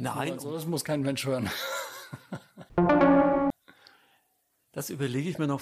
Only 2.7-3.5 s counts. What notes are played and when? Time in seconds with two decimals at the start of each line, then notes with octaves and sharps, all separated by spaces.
2.78 F3
2.89 D4
3.01 C#4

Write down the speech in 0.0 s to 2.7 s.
Nein. Also, das muss kein Mensch hören.